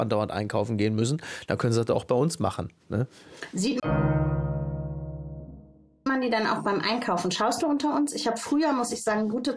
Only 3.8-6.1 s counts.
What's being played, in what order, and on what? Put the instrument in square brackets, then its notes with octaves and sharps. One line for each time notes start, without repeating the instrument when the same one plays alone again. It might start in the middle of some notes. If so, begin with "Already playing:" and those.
[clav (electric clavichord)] C#2 D#3 D#5